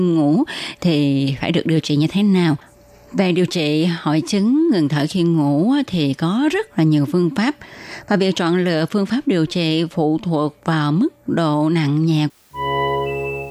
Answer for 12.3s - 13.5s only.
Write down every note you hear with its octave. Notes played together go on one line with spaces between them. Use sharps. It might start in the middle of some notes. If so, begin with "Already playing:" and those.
C#2 C#3 B5
E7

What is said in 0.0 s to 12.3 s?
ngủ thì phải được điều trị như thế nào? Về điều trị hội chứng ngừng thở khi ngủ thì có rất là nhiều phương pháp và việc chọn lựa phương pháp điều trị phụ thuộc vào mức độ nặng nhẹ